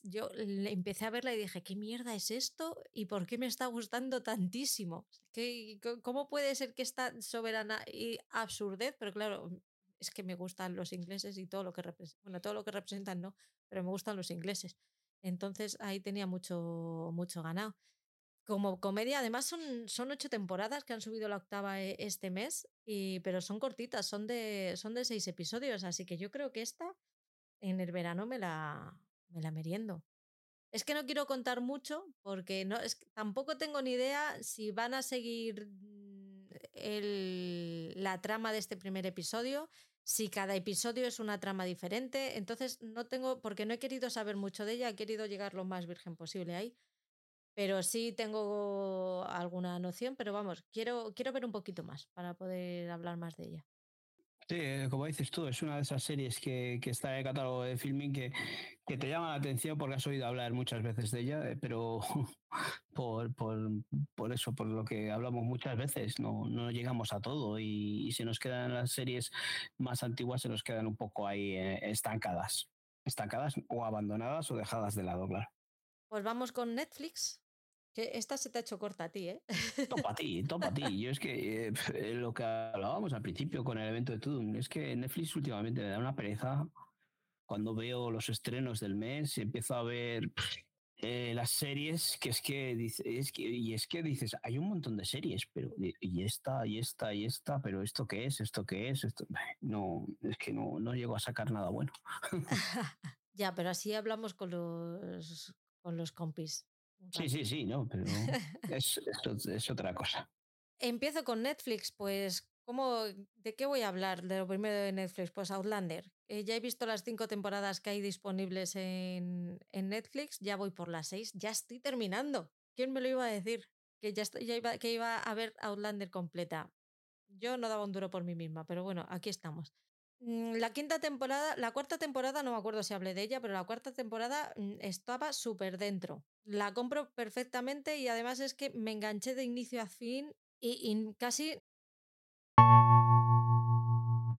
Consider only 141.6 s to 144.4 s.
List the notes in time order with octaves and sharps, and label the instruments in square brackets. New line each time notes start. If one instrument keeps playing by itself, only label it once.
[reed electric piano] A#2 A5 C#6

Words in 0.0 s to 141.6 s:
Yo empecé a verla y dije, ¿qué mierda es esto? ¿Y por qué me está gustando tantísimo? ¿Qué, ¿Cómo puede ser que esta soberana y absurdez? Pero claro, es que me gustan los ingleses y todo lo que representan. Bueno, todo lo que representan no, pero me gustan los ingleses. Entonces ahí tenía mucho, mucho ganado. Como comedia, además son, son ocho temporadas que han subido la octava e, este mes, y, pero son cortitas, son de, son de seis episodios, así que yo creo que esta en el verano me la, me la meriendo. Es que no quiero contar mucho porque no, es, tampoco tengo ni idea si van a seguir mm, el, la trama de este primer episodio, si cada episodio es una trama diferente. Entonces no tengo, porque no he querido saber mucho de ella, he querido llegar lo más virgen posible ahí. Pero sí tengo alguna noción, pero vamos, quiero, quiero ver un poquito más para poder hablar más de ella. Sí, eh, como dices tú, es una de esas series que, que está en el catálogo de filming que, que, te llama la atención porque has oído hablar muchas veces de ella, eh, pero por, por, por eso, por lo que hablamos muchas veces, no, no llegamos a todo y, y, se nos quedan las series más antiguas, se nos quedan un poco ahí eh, estancadas, estancadas o abandonadas o dejadas de lado, claro. Pues vamos con Netflix. Esta se te ha hecho corta a ti, ¿eh? Topa a ti, topa a ti. Yo es que eh, lo que hablábamos al principio con el evento de Tudum, es que Netflix últimamente me da una pereza cuando veo los estrenos del mes y empiezo a ver eh, las series, que es que, es que, y es que dices, hay un montón de series, pero y esta, y esta, y esta, pero esto qué es, esto qué es, esto, no, es que no, no llego a sacar nada bueno. ya, pero así hablamos con los, con los compis. Sí, sí, sí, no, pero es, es, es, otra cosa. Empiezo con Netflix, pues, ¿cómo, ¿de qué voy a hablar? De lo primero de Netflix, pues Outlander. Eh, ya he visto las cinco temporadas que hay disponibles en, en, Netflix, ya voy por las seis, ya estoy terminando. ¿Quién me lo iba a decir? Que ya, estoy, ya iba, que iba a ver Outlander completa. Yo no daba un duro por mí misma, pero bueno, aquí estamos. Mm, la quinta temporada, la cuarta temporada, no me acuerdo si hablé de ella, pero la cuarta temporada mm, estaba súper dentro. La compro perfectamente y además es que me enganché de inicio a fin y, casi